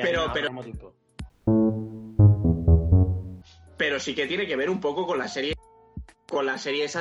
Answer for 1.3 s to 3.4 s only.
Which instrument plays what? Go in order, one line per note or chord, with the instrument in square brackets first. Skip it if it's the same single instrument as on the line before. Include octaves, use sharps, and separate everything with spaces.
[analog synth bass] A2
G#2
E2
E2
F#2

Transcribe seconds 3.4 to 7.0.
Pero sí que tiene que ver un poco con la serie con la serie esa